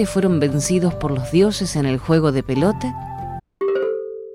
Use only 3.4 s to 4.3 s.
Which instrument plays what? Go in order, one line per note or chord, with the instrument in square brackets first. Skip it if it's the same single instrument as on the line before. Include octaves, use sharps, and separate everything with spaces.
[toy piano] G4
A#4
C5
A4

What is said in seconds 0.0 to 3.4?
fueron vencidos por los dioses en el juego de pelota